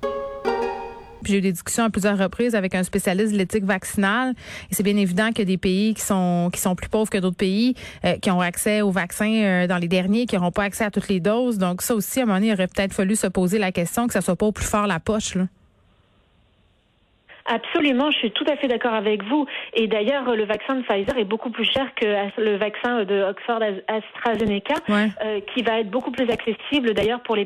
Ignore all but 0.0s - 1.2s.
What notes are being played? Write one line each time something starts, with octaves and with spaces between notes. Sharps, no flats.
G#4 C#5
G4 A#4 A#5
G#5 A#5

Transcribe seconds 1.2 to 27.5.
Puis j'ai eu des discussions à plusieurs reprises avec un spécialiste de l'éthique vaccinale. Et c'est bien évident que des pays qui sont qui sont plus pauvres que d'autres pays, euh, qui ont accès au vaccin dans les derniers, qui n'auront pas accès à toutes les doses. Donc ça aussi, à un moment donné, il aurait peut-être fallu se poser la question que ça soit pas au plus fort la poche. Là. Absolument, je suis tout à fait d'accord avec vous. Et d'ailleurs, le vaccin de Pfizer est beaucoup plus cher que le vaccin de Oxford AstraZeneca, euh, qui va être beaucoup plus accessible d'ailleurs pour les